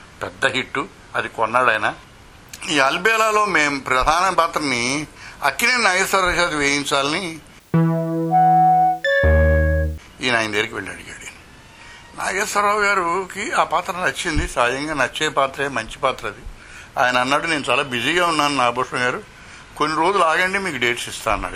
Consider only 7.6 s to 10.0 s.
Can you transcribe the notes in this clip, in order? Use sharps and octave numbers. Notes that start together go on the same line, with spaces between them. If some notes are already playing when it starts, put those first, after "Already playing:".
E3
F#5
C#5 A6
D#2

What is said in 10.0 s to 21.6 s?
ఈయన ఆయన దగ్గరికి వెళ్ళి అడిగాడు. నాగేశ్వరరావు గారికి ఆ పాత్ర నచ్చింది సహజంగా నచ్చే పాత్రే మంచి పాత్ర అది. ఆయన అన్నాడు నేను చాలా బిజీగా ఉన్నాను నాగభూషణం గారు. కొన్ని రోజులు ఆగండి మీకు డేట్స్ ఇస్తా అన్నాడు.